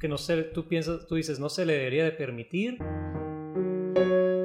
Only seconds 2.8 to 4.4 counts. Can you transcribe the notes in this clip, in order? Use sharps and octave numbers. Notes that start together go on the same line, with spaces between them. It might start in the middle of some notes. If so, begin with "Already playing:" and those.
Already playing: F2 D#3
D#3
F#3
F#3 C#5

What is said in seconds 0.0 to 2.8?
Que no se, tú piensas, tú dices, no se le debería de permitir.